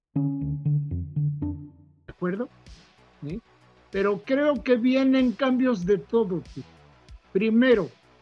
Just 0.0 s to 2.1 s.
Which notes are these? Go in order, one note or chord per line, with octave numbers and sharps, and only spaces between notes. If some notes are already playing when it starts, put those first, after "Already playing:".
D3 C#4
D2
D3
F2
D3
F2 D4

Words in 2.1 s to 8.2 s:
acuerdo. Pero creo que vienen cambios de todo tipo. Primero,